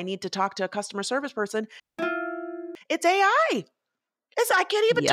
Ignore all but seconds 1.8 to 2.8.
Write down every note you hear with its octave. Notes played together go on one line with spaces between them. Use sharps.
E4 F4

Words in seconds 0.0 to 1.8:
need to talk to a customer service person.